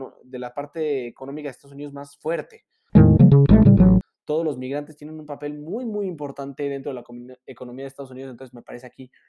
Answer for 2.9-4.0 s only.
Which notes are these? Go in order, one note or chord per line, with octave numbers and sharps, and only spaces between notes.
E2 A2 D#3 G#3
C#3 F3 G3 A#3
C#3
A1 G#3 A3
A2 C#3 G3
A1 F#3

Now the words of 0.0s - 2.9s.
de la parte económica de Estados Unidos más fuerte.